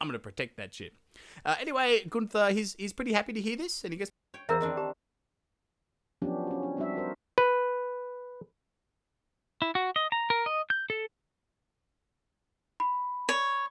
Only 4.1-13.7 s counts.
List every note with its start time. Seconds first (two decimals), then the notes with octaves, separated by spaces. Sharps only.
4.34 C#5 G5
4.49 E2 A#4 C5 E5 F5 A#5 E6
4.61 D#3 C4 D4 A#4 D#5
4.77 G4 A5
6.22 F3 F#3 B3 C#4 D4 G4
6.47 C#4 F#4
6.63 D4
6.77 G3 C4 D4 D#4 F#4 E5
6.96 F#4 A#4 C5
7.38 B4
9.62 E4
9.75 F#4
9.96 D#5
10.12 A#5
10.30 A#4
10.46 D#5
10.70 G6
10.90 A4
12.80 B5
13.29 C#5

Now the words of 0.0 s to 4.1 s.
I'm going to protect that shit. Uh, anyway, Gunther, he's, he's pretty happy to hear this. And he goes,